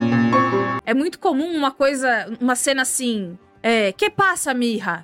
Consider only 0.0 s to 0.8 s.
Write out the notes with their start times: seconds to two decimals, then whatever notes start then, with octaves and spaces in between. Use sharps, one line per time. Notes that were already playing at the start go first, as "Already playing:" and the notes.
Already playing: A#2 C#4
0.12 A#2
0.33 C4 C#6
0.52 G3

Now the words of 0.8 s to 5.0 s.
É muito comum uma coisa, uma cena assim. É, que passa, Mirra?